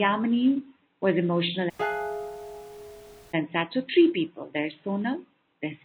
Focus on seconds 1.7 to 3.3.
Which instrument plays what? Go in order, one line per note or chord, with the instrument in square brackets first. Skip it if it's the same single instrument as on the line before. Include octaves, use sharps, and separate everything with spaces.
[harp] G#4 E5 F5 G#5 A5 F#6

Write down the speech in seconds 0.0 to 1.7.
Yamini was emotional